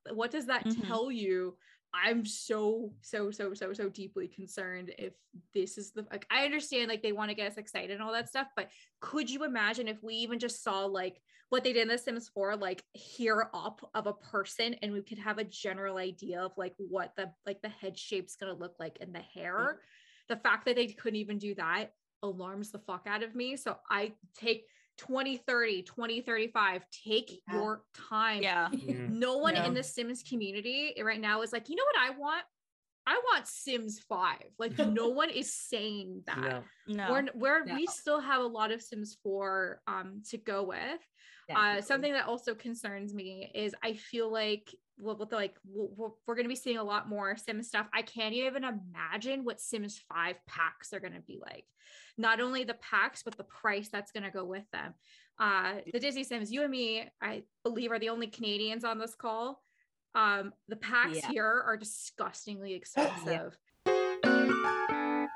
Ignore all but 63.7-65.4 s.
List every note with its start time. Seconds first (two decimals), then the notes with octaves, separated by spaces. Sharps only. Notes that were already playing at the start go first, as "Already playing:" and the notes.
63.86 F#4 G#4 C5
64.24 A#3 C4 F#4 D5 F#6
64.49 F#4 A4 D6 F6 F#6
64.64 G#5 A5 G#6
64.89 B3 D4 A4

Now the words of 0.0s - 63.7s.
does what does that Mhm. tell you i'm so so so so so deeply concerned if this is the like i understand like they want to get us excited and all that stuff but could you imagine if we even just saw like what they did in the sims 4 like here up of a person and we could have a general idea of like what the like the head shape's going to look like and the hair? Mm-hmm. The fact that they couldn't even do that alarms the fuck out of me so i take 2030 2035 take Yeah. your time yeah. Mm. no one Yeah. in the sims community right now is like you know what i want i want sims 5 like no one is saying that No. No. we're, we're No. we still have a lot of sims 4 um to go with uh, something that also concerns me is I feel like well, with like we're, we're going to be seeing a lot more Sims stuff. I can't even imagine what Sims 5 packs are going to be like. Not only the packs, but the price that's going to go with them. Uh, the Disney Sims, you and me, I believe, are the only Canadians on this call. Um, the packs Yeah. here are disgustingly expensive.